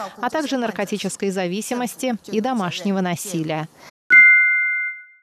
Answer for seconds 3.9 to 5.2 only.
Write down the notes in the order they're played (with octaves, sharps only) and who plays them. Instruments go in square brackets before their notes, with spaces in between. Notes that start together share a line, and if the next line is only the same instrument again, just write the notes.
[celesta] F#6 C7